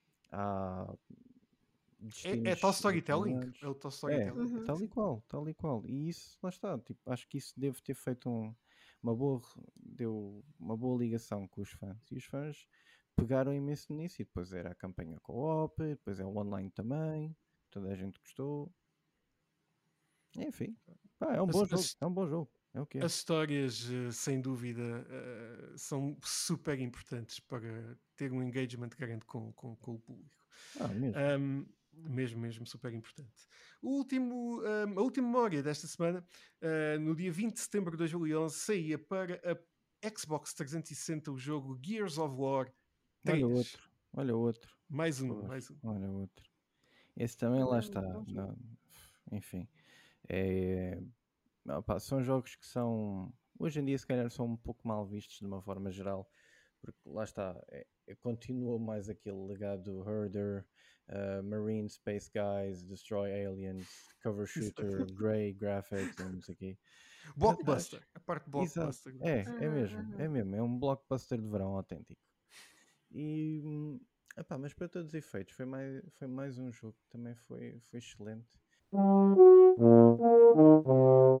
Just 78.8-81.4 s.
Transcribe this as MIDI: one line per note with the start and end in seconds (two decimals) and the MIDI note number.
78.94 79.31 55
79.36 79.70 66
79.79 80.09 46
80.20 80.50 58
80.55 80.76 51
80.86 81.34 48